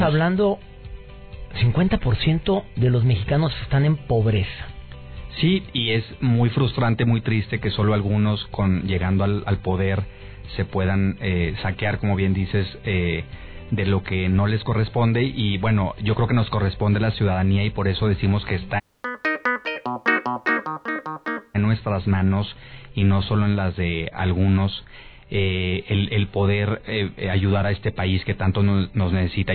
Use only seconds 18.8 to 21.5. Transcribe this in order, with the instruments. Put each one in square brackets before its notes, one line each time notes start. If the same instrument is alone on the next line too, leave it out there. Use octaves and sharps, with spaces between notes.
[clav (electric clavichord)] B3
D#4 A#4 D#5
B3
D#4 A#4 D#5
B2
A#3 D#4 F#4
B2
A#3 D#4 F#4
D#3
A#3 D#4
D#3
A#3 D#4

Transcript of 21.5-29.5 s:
en nuestras manos y no solo en las de algunos. Eh, el, el, poder eh, ayudar a este país que tanto nos, nos necesita.